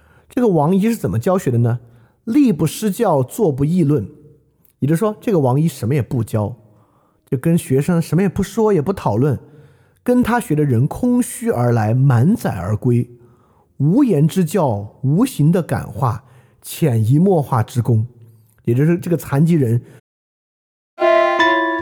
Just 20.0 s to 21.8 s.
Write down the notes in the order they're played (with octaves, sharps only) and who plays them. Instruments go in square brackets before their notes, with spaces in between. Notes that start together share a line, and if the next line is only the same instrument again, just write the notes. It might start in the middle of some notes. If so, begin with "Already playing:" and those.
[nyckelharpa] F4 [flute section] D#5 E5 G5
[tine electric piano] E4 B5 A6 [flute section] C#5